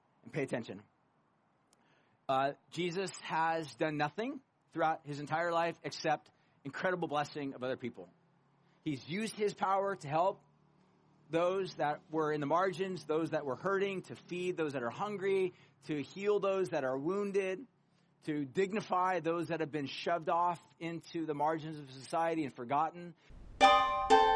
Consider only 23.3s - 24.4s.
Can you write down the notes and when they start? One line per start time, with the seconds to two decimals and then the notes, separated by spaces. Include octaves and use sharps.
23.61 D5 G5 C6 D#6
24.10 A4 C5 G5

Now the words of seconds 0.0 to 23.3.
and pay attention. Uh, Jesus has done nothing throughout his entire life except incredible blessing of other people. He's used his power to help those that were in the margins, those that were hurting, to feed those that are hungry, to heal those that are wounded, to dignify those that have been shoved off into the margins of society and forgotten.